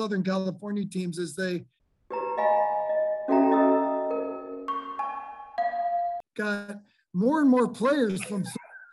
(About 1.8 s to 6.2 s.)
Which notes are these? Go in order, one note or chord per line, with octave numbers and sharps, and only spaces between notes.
G4 B4 A#5
D#5 F5 G#5 B5
D#5
C#4 F#4 A4 E5 G5 A#5
C#4 A4 D#5 A#5 D#6 E6
A#4
C#6
G#5
F5